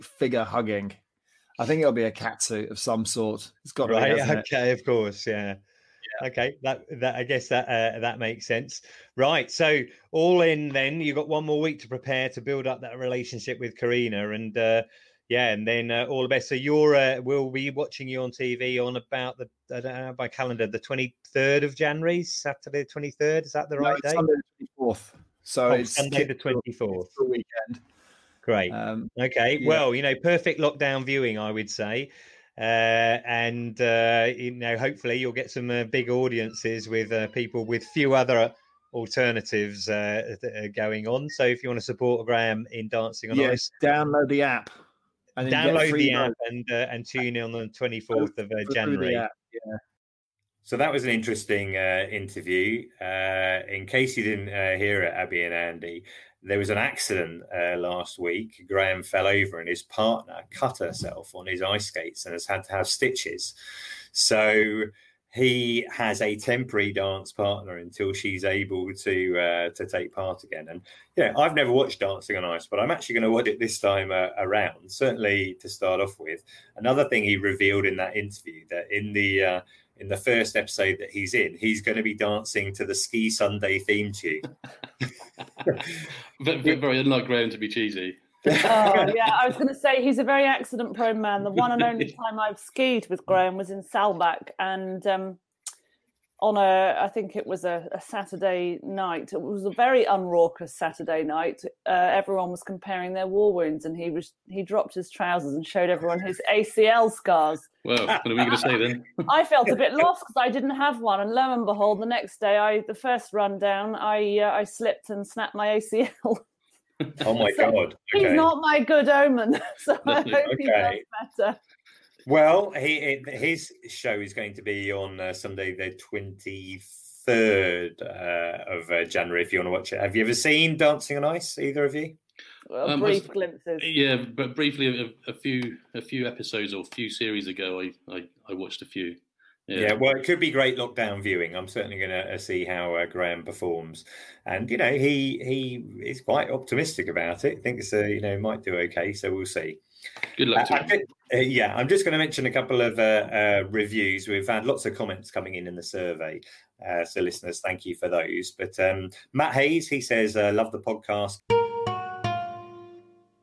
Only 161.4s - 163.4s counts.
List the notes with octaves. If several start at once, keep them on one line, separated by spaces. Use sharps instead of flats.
A#4
F#4
F4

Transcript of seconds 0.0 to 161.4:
figure hugging. I think it'll be a cat suit of some sort. It's got right. Be, okay, it? of course, yeah. Okay, that that I guess that uh, that makes sense. Right. So all in, then you've got one more week to prepare to build up that relationship with Karina, and uh, yeah, and then uh, all the best. So you're uh, we'll be watching you on TV on about the I don't know by calendar the 23rd of January, Saturday the 23rd. Is that the right no, day? Sunday the 24th. So oh, it's Sunday the 24th. The weekend. Great. Um, okay. Yeah. Well, you know, perfect lockdown viewing, I would say. Uh, and uh, you know, hopefully, you'll get some uh, big audiences with uh, people with few other alternatives uh, going on. So, if you want to support Graham in Dancing on yes, Ice, download the app. And download the app and and tune in on the twenty fourth of January. yeah. So that was an interesting uh, interview. Uh, in case you didn't uh, hear it, Abi and Andy, there was an accident uh, last week. Graham fell over and his partner cut herself on his ice skates and has had to have stitches. So he has a temporary dance partner until she's able to uh, to take part again. And yeah, I've never watched Dancing on Ice, but I'm actually going to watch it this time uh, around. Certainly to start off with. Another thing he revealed in that interview that in the uh, in the first episode that he's in, he's going to be dancing to the Ski Sunday theme tune. but, very, very unlike Graham to be cheesy. oh yeah, I was going to say he's a very accident-prone man. The one and only time I've skied with Graham was in Saalbach, and um, on a, I think it was a, a, Saturday night. It was a very unraucous Saturday night. Uh, everyone was comparing their war wounds, and he was he dropped his trousers and showed everyone his ACL scars. Well, what are we going to say then? I felt a bit lost because I didn't have one, and lo and behold, the next day, I the first run down, I uh, I slipped and snapped my ACL. Oh my so god! Okay. He's not my good omen, so I hope okay. he does better. Well, he, his show is going to be on uh, Sunday, the 23rd uh, of uh, January, if you want to watch it. Have you ever seen Dancing on Ice, either of you? Well, um, brief glimpses. Yeah, but briefly, a, a, few a few episodes or a few series ago, I, I, I watched a few. Yeah. yeah. well, it could be great lockdown viewing. I'm certainly going to uh, see how uh, Graham performs, and you know, he he is quite optimistic about it. Thinks uh, you know might do okay, so we'll see. Good luck to him. Uh, yeah, I'm just going to mention a couple of uh, uh, reviews. We've had lots of comments coming in in the survey. Uh, so, listeners, thank you for those. But um, Matt Hayes, he says, uh, Love the podcast.